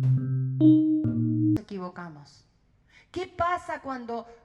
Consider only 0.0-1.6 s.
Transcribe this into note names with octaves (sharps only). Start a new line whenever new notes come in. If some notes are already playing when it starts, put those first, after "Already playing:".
Already playing: C3
C3
D#4
A#2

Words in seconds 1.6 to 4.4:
equivocamos. ¿Qué pasa cuando